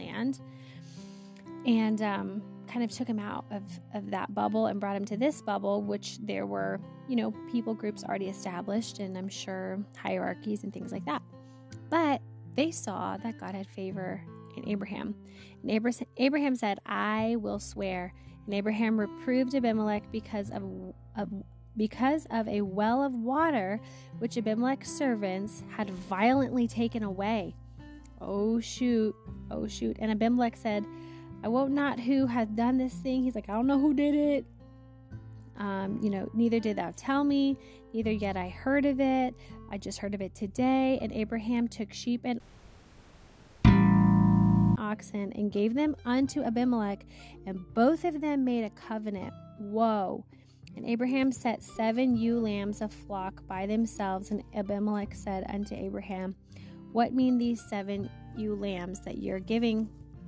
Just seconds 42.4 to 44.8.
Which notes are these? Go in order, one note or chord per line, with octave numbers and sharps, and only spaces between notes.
A1 G3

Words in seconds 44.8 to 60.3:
oxen and gave them unto Abimelech, and both of them made a covenant. Whoa. And Abraham set seven ewe lambs of flock by themselves. And Abimelech said unto Abraham, What mean these seven ewe lambs that you're giving